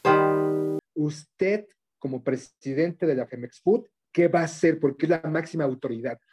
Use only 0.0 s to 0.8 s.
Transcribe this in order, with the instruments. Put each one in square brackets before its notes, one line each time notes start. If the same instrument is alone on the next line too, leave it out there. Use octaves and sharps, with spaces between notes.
[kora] D#3 G3 B3 C5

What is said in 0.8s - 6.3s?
usted como presidente de la Femex Food, ¿qué va a hacer? Porque es la máxima autoridad.